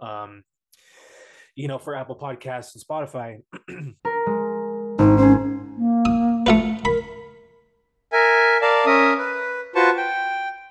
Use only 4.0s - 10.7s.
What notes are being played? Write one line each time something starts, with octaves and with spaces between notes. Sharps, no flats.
A#4
G#3
G#1 D#4
C#4 G#4 C5
A#3
D#6
A3 F4 B4
A#4 B5
A#4 E5 G#5
A#4 D5 F5 A5
C#4 A#4 E5 D#6
B4
F4 F#4 B4 C5 A5 C#6
G5